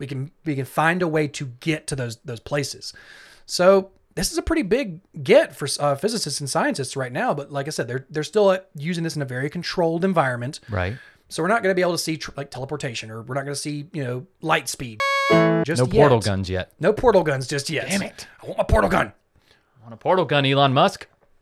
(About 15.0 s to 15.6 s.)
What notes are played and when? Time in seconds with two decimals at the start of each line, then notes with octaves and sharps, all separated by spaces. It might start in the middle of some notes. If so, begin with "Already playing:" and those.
Already playing: C#5
15.29 E3 A3 E4